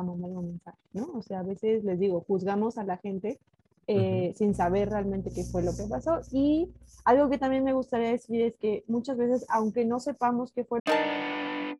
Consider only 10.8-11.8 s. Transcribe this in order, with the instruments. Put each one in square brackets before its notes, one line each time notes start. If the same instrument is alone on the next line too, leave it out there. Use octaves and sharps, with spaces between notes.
[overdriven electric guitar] B3 D4 [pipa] D#4 A#4 A5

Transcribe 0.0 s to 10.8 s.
mandar un mensaje, ¿no? O sea, a veces les digo, juzgamos a la gente eh, uh -huh. sin saber realmente qué fue lo que pasó. Y algo que también me gustaría decir es que muchas veces, aunque no sepamos qué fue